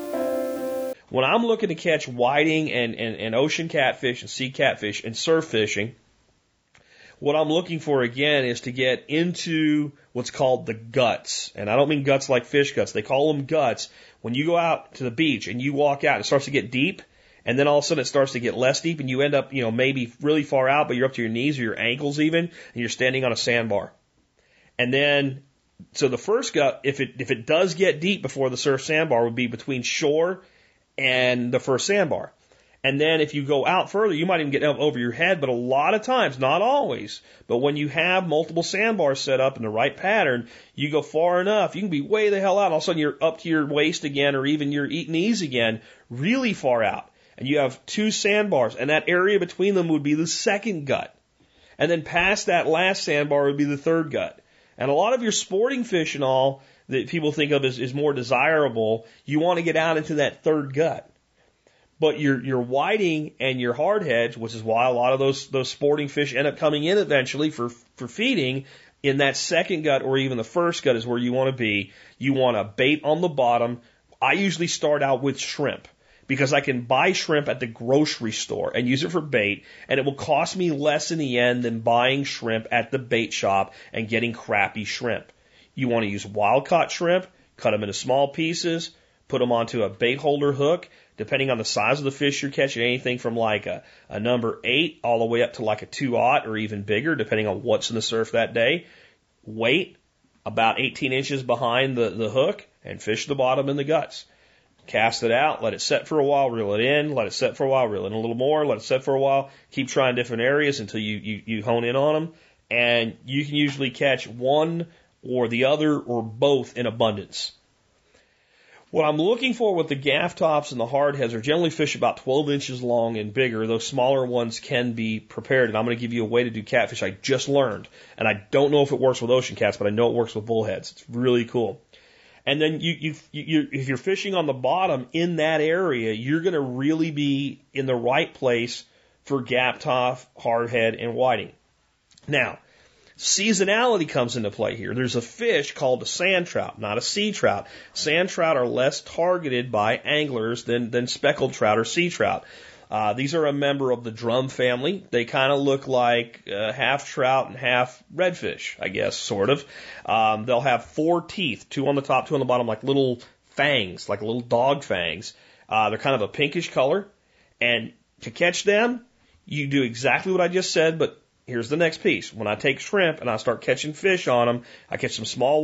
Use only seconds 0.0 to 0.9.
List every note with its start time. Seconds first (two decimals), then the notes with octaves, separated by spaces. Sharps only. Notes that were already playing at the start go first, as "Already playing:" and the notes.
Already playing: D4 F4
0.13 C4 E4
0.56 C4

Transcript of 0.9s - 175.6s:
When I'm looking to catch whiting and, and, and ocean catfish and sea catfish and surf fishing, what I'm looking for again is to get into what's called the guts. And I don't mean guts like fish guts. They call them guts. When you go out to the beach and you walk out, it starts to get deep. And then all of a sudden it starts to get less deep and you end up, you know, maybe really far out, but you're up to your knees or your ankles even, and you're standing on a sandbar. And then, so the first gut, if it, if it does get deep before the surf sandbar would be between shore and the first sandbar. And then if you go out further, you might even get over your head, but a lot of times, not always, but when you have multiple sandbars set up in the right pattern, you go far enough, you can be way the hell out. All of a sudden you're up to your waist again or even your knees again, really far out. And you have two sandbars and that area between them would be the second gut. And then past that last sandbar would be the third gut. And a lot of your sporting fish and all that people think of as, as more desirable, you want to get out into that third gut. But your your whiting and your hardheads, which is why a lot of those those sporting fish end up coming in eventually for for feeding, in that second gut or even the first gut is where you want to be. You want a bait on the bottom. I usually start out with shrimp because I can buy shrimp at the grocery store and use it for bait, and it will cost me less in the end than buying shrimp at the bait shop and getting crappy shrimp. You want to use wild caught shrimp, cut them into small pieces, put them onto a bait holder hook, depending on the size of the fish you're catching, anything from like a, a number eight all the way up to like a two aught or even bigger, depending on what's in the surf that day. Weight about 18 inches behind the, the hook and fish the bottom and the guts. Cast it out, let it set for a while, reel it in, let it set for a while, reel in a little more, let it set for a while, keep trying different areas until you, you, you hone in on them. And you can usually catch one or the other or both in abundance. What I'm looking for with the gaff tops and the hardheads are generally fish about 12 inches long and bigger. Those smaller ones can be prepared, and I'm going to give you a way to do catfish I just learned. And I don't know if it works with ocean cats, but I know it works with bullheads. It's really cool. And then you, you, you, if you're fishing on the bottom in that area, you're going to really be in the right place for gaff top, hardhead, and whiting. Now, Seasonality comes into play here. There's a fish called a sand trout, not a sea trout. Sand trout are less targeted by anglers than, than speckled trout or sea trout. Uh, these are a member of the drum family. They kind of look like uh, half trout and half redfish, I guess, sort of. Um, they'll have four teeth, two on the top, two on the bottom, like little fangs, like little dog fangs. Uh, they're kind of a pinkish color. And to catch them, you do exactly what I just said, but here's the next piece. When I take shrimp and I start catching fish on them, I catch some small